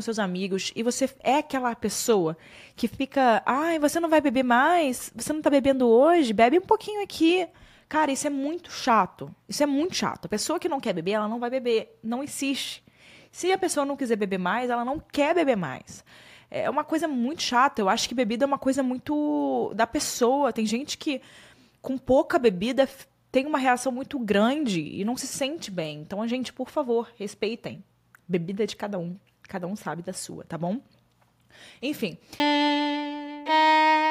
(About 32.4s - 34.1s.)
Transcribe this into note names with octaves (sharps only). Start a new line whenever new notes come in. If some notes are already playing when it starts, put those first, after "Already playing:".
Already playing: D4
D#4